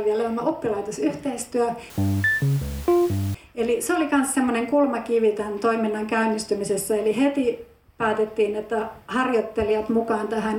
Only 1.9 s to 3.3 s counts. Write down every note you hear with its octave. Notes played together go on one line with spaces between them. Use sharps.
G2
A6
C#3
C#2
F4
G2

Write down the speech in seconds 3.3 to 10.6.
Eli se oli myös semmoinen kulmakivi tämän toiminnan käynnistymisessä. Eli heti päätettiin, että harjoittelijat mukaan tähän